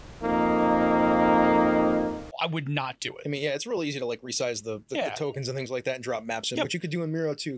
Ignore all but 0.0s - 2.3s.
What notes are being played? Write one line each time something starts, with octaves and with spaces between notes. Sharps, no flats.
F2 A#3 D#4